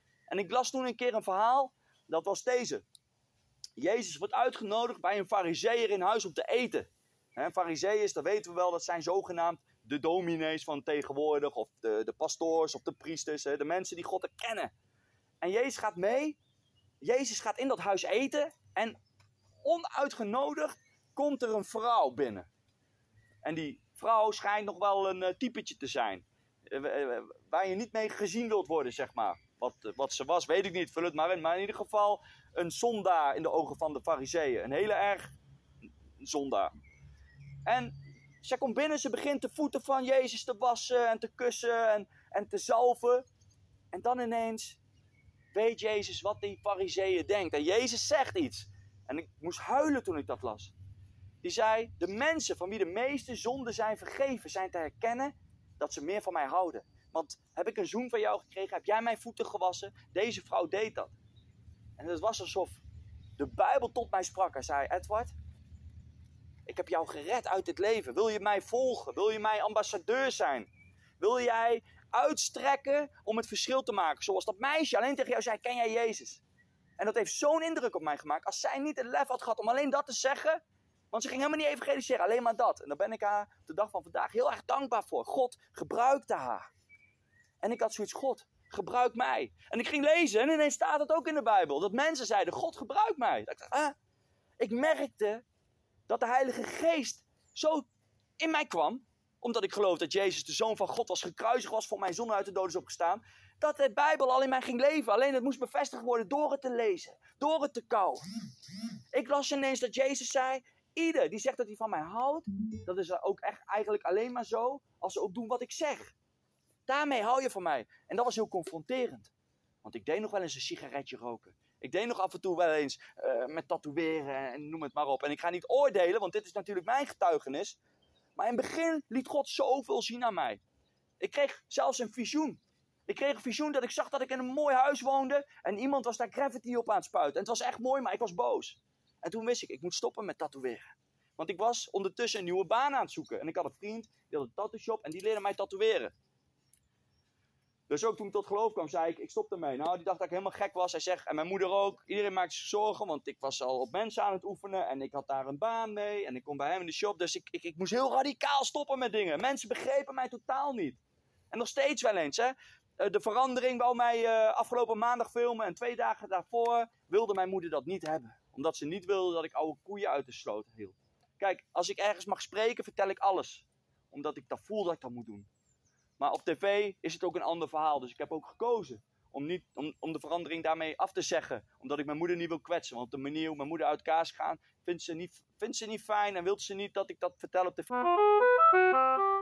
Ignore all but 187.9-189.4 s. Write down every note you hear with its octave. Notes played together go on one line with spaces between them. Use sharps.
B3
F4
G#4
B4
E5
F#4
C4
G4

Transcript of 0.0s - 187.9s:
En ik las toen een keer een verhaal. Dat was deze. Jezus wordt uitgenodigd bij een fariseer in huis om te eten. En fariseeërs, dat weten we wel, dat zijn zogenaamd de dominees van tegenwoordig, of de, de pastoors, of de priesters, de mensen die God erkennen. En Jezus gaat mee, Jezus gaat in dat huis eten en onuitgenodigd komt er een vrouw binnen. En die vrouw schijnt nog wel een uh, typetje te zijn, uh, waar je niet mee gezien wilt worden, zeg maar. Wat, wat ze was, weet ik niet, vul het maar in. Maar in ieder geval een zondaar in de ogen van de fariseeën. Een hele erg zondaar. En zij komt binnen, ze begint de voeten van Jezus te wassen en te kussen en, en te zalven. En dan ineens weet Jezus wat die fariseeën denkt. En Jezus zegt iets. En ik moest huilen toen ik dat las. Die zei, de mensen van wie de meeste zonden zijn vergeven, zijn te herkennen dat ze meer van mij houden. Want heb ik een zoen van jou gekregen? Heb jij mijn voeten gewassen? Deze vrouw deed dat. En het was alsof de Bijbel tot mij sprak. Hij zei: Edward, ik heb jou gered uit dit leven. Wil je mij volgen? Wil je mijn ambassadeur zijn? Wil jij uitstrekken om het verschil te maken? Zoals dat meisje alleen tegen jou zei: Ken jij Jezus? En dat heeft zo'n indruk op mij gemaakt. Als zij niet het lef had gehad om alleen dat te zeggen. Want ze ging helemaal niet evangeliseren, alleen maar dat. En daar ben ik haar de dag van vandaag heel erg dankbaar voor. God gebruikte haar. En ik had zoiets, God, gebruik mij. En ik ging lezen en ineens staat het ook in de Bijbel. Dat mensen zeiden, God gebruik mij. Ik, dacht, ah. ik merkte dat de Heilige Geest zo in mij kwam. Omdat ik geloof dat Jezus de Zoon van God was, gekruisigd was, voor mijn zon uit de dood is opgestaan. Dat de Bijbel al in mij ging leven. Alleen het moest bevestigd worden door het te lezen. Door het te kauwen. Ik las ineens dat Jezus zei, ieder die zegt dat hij van mij houdt, dat is ook echt eigenlijk alleen maar zo als ze ook doen wat ik zeg. Daarmee hou je van mij. En dat was heel confronterend. Want ik deed nog wel eens een sigaretje roken. Ik deed nog af en toe wel eens uh, met tatoeëren en noem het maar op. En ik ga niet oordelen, want dit is natuurlijk mijn getuigenis. Maar in het begin liet God zoveel zien aan mij. Ik kreeg zelfs een visioen. Ik kreeg een visioen dat ik zag dat ik in een mooi huis woonde. En iemand was daar gravity op aan het spuiten. En het was echt mooi, maar ik was boos. En toen wist ik, ik moet stoppen met tatoeëren. Want ik was ondertussen een nieuwe baan aan het zoeken. En ik had een vriend, die had een tattoo shop en die leerde mij tatoeëren. Dus ook toen ik tot geloof kwam, zei ik, ik stop ermee. Nou, die dacht dat ik helemaal gek was. Hij zegt, en mijn moeder ook. Iedereen maakte zich zorgen, want ik was al op mensen aan het oefenen. En ik had daar een baan mee. En ik kon bij hem in de shop. Dus ik, ik, ik moest heel radicaal stoppen met dingen. Mensen begrepen mij totaal niet. En nog steeds wel eens, hè. Eh, de verandering wou mij uh, afgelopen maandag filmen. En twee dagen daarvoor wilde mijn moeder dat niet hebben. Omdat ze niet wilde dat ik oude koeien uit de sloot hield. Kijk, als ik ergens mag spreken, vertel ik alles. Omdat ik dat voel dat ik dat moet doen. Maar op tv is het ook een ander verhaal. Dus ik heb ook gekozen om, niet, om, de verandering daarmee af te zeggen. Omdat ik mijn moeder niet wil kwetsen. Want de manier hoe mijn moeder uit elkaar is gegaan, vindt ze, niet, vindt ze niet fijn. En wil ze niet dat ik dat vertel op tv.